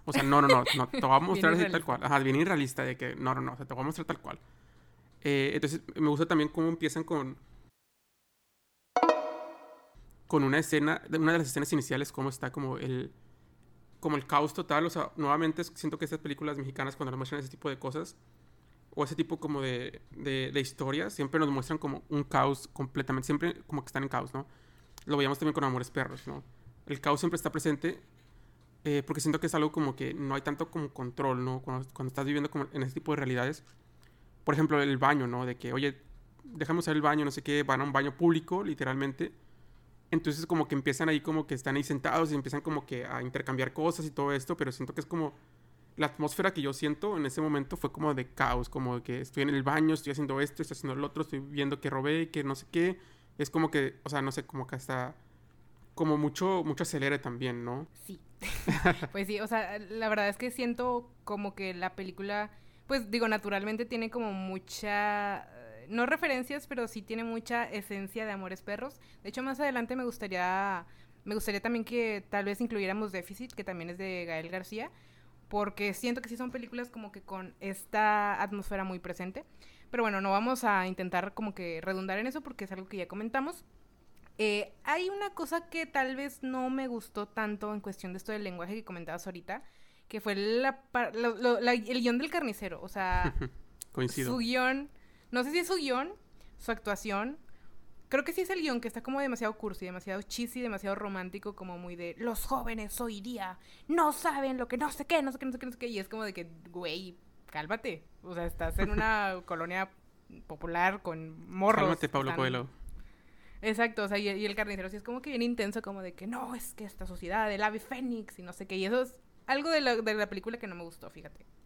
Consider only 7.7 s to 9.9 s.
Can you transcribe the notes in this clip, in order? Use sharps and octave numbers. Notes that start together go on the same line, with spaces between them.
F#5
E4
D#5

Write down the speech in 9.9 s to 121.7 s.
con una escena, una de las escenas iniciales, cómo está como el, como el caos total. O sea, nuevamente siento que estas películas mexicanas, cuando nos muestran ese tipo de cosas, o ese tipo como de, de, de historias, siempre nos muestran como un caos completamente, siempre como que están en caos, ¿no? Lo veíamos también con Amores Perros, ¿no? El caos siempre está presente eh, porque siento que es algo como que no hay tanto como control, ¿no? Cuando, cuando estás viviendo como en ese tipo de realidades. Por ejemplo, el baño, ¿no? De que, oye, déjame usar el baño, no sé qué, van a un baño público, literalmente. Entonces como que empiezan ahí como que están ahí sentados y empiezan como que a intercambiar cosas y todo esto, pero siento que es como la atmósfera que yo siento en ese momento fue como de caos, como que estoy en el baño, estoy haciendo esto, estoy haciendo lo otro, estoy viendo que robé, que no sé qué. Es como que, o sea, no sé, como que hasta como mucho mucho acelere también, ¿no? Sí. pues sí, o sea, la verdad es que siento como que la película pues digo, naturalmente tiene como mucha no referencias, pero sí tiene mucha esencia de Amores Perros. De hecho, más adelante me gustaría me gustaría también que tal vez incluyéramos Déficit, que también es de Gael García, porque siento que sí son películas como que con esta atmósfera muy presente. Pero bueno, no vamos a intentar como que redundar en eso porque es algo que ya comentamos. Eh, hay una cosa que tal vez no me gustó tanto en cuestión de esto del lenguaje que comentabas ahorita, que fue la, el guion del carnicero. O sea, Coincido. su guion no sé si es su guion, su actuación. Creo que sí es el guion, que está como demasiado cursi, demasiado cheesy, demasiado romántico, como muy de los jóvenes hoy día no saben lo que no sé qué, no sé qué, no sé qué, no sé qué. Y es como de que, güey, cálmate. O sea, estás en una colonia popular con morros. Cálmate, Pablo Coelho. Exacto, o sea, y, el carnicero sí es como que bien intenso, como de que no, es que esta sociedad, el ave fénix y no sé qué. Y eso es algo de la, de la película que no me gustó, fíjate.